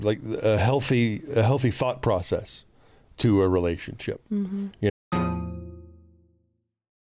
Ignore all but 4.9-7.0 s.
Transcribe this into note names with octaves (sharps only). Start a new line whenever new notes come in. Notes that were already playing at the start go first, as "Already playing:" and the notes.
E2 A2 F3 D#6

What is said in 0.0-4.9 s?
like a healthy a healthy thought process to a relationship you